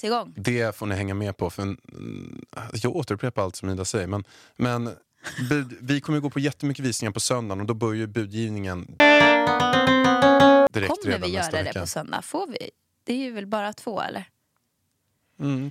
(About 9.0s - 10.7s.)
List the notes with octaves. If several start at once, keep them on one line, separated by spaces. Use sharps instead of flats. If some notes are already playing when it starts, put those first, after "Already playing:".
Already playing: A3 D4
A#3
B3
B3
C4
C4
B3
C#4
C#4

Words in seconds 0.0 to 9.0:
igång. Det får ni hänga med på. För mm, jag återupprepar allt som Ida säger. Men, men vi kommer gå på jättemycket visningar på söndagen och då börjar budgivningen